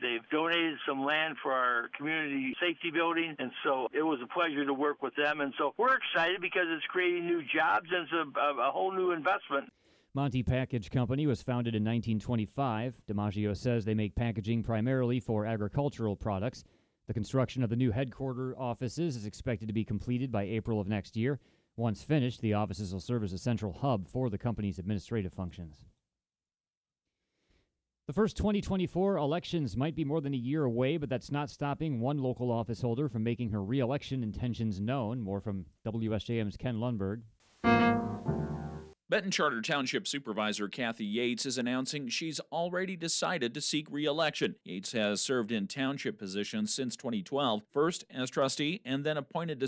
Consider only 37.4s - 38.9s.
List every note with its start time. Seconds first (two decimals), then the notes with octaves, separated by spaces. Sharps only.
37.64 A1 G#2 F3 G#3 A#3 B3
38.26 D#2 D3 F3 A3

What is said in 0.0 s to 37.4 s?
They've donated some land for our community safety building, and so it was a pleasure to work with them. And so we're excited because it's creating new jobs and it's a, a, whole new investment. Monte Package Company was founded in 1925. DiMaggio says they make packaging primarily for agricultural products. The construction of the new headquarters offices is expected to be completed by April of next year. Once finished, the offices will serve as a central hub for the company's administrative functions. The first 2024 elections might be more than a year away, but that's not stopping one local office holder from making her reelection intentions known. More from WSJM's Ken Lundberg.